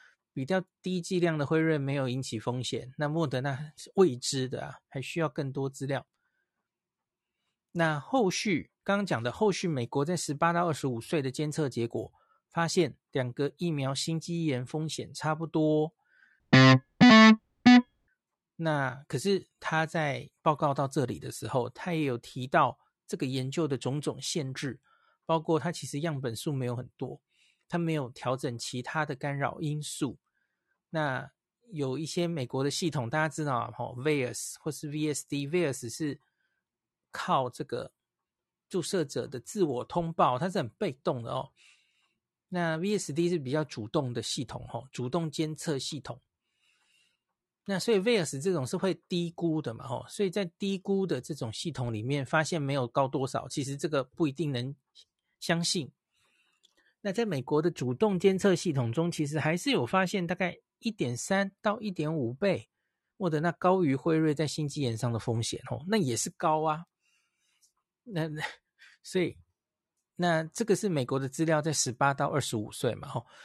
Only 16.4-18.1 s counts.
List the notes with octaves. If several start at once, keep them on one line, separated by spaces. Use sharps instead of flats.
C3
B3
A3
B3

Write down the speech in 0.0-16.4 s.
比较低剂量的辉瑞没有引起风险，那莫德纳是未知的啊，还需要更多资料。那后续刚刚讲的后续，美国在十八到二十五岁的监测结果发现，两个疫苗心肌炎风险差不多。